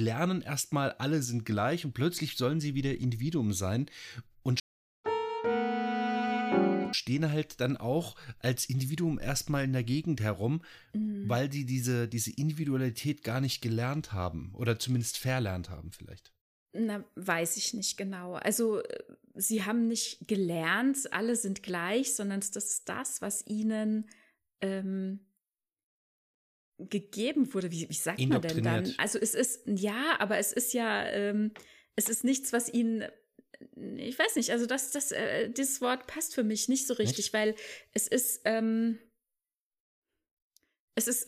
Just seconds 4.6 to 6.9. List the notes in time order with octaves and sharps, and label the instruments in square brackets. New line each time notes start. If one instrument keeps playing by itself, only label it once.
[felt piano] A4 [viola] A#4
[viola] A3 B3 [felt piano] A#4
[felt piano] F3 G3 C#4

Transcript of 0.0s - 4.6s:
lernen erstmal, alle sind gleich und plötzlich sollen sie wieder Individuum sein und